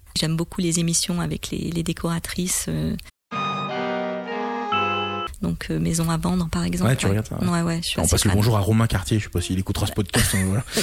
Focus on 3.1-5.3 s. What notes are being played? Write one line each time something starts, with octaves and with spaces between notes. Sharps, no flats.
D3 G3 A#3 D#6
F#3 B3 G4 A#4 D#5 F#5
G#3 B3 G#4 A#4
G2 F4 B4 C5 E6 E7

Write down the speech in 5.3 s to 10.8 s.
donc euh, Maison à vendre par exemple. Ouais, tu regardes ça, ouais. Ouais, ouais. je suis On passe le bonjour à Romain Cartier. Je sais pas s'il écoutera ce podcast. hein, voilà.